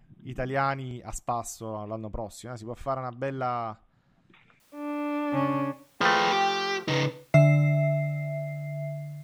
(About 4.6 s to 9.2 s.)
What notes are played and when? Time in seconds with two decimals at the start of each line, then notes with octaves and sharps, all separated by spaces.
4.74 D4
5.32 C#3 C#4
6.01 F3 A3 G#4 B4 G5
6.32 G4
6.88 C#3 D#4 B4
7.34 D3 E5 C7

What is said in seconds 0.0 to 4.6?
italiani a spasso l'anno prossimo, eh? si può fare una bella